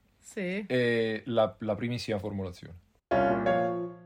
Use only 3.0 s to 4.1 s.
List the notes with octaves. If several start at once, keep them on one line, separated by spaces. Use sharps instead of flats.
C2 C#4 F4
A#2
F3 C#5 F5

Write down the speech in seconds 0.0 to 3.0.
sì. E la, la primissima formulazione,